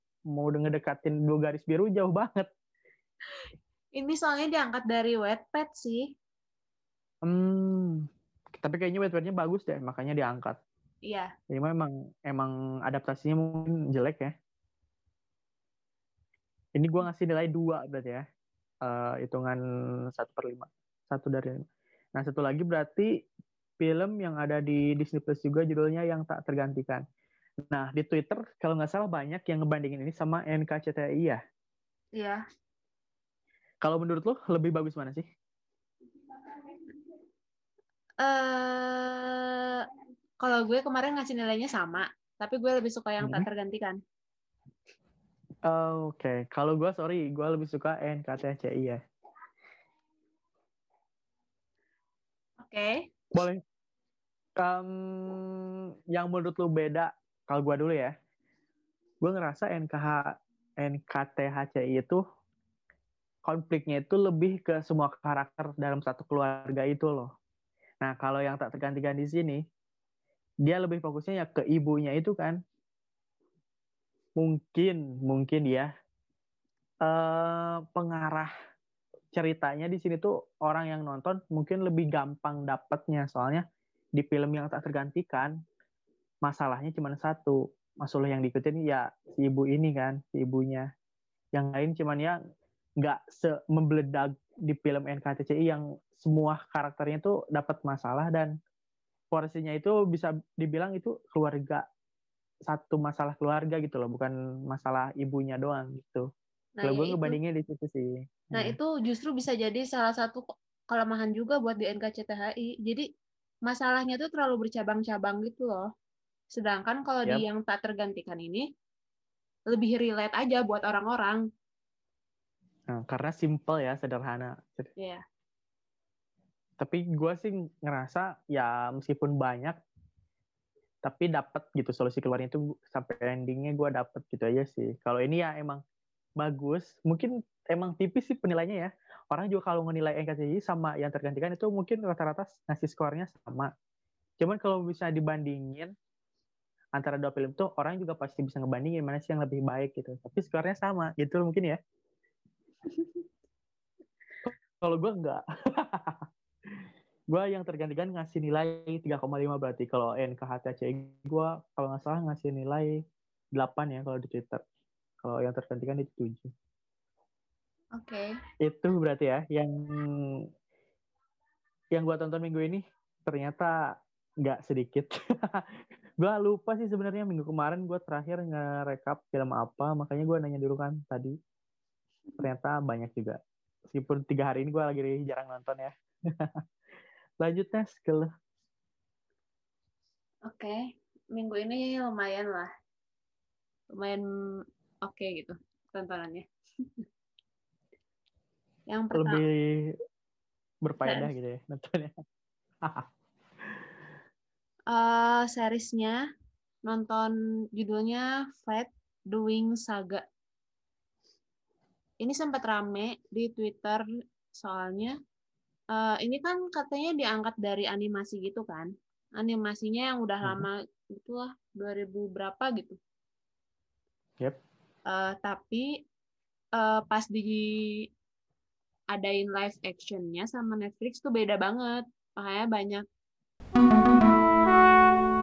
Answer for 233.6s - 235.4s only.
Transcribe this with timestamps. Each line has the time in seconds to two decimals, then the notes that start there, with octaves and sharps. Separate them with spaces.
233.75 B3 F#4
233.91 A3
234.05 B3
234.20 A3 E4
234.66 F#4
235.11 F#4